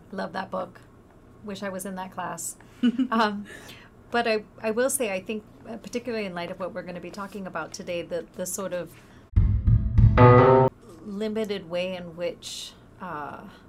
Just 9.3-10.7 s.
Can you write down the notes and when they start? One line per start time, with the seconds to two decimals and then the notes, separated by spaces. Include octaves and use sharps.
9.36 G#2
9.67 A2
9.98 A2
10.17 B2
10.38 C3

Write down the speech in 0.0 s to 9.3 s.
Love that book. Wish I was in that class. um, but I, I will say, I think, uh, particularly in light of what we're going to be talking about today, the, the sort of